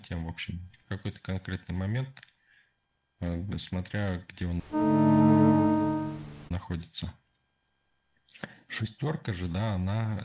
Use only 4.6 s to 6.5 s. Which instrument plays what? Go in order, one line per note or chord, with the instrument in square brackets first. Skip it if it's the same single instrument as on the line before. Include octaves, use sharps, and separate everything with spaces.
[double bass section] G#2 D3 A3 [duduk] D#4